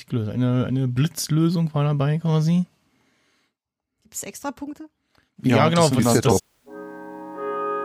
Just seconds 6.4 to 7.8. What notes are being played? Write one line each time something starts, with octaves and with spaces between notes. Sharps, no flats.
C#3 F#3 B3 D#4 G#4
C#3 F#3 B3 D#4 G#4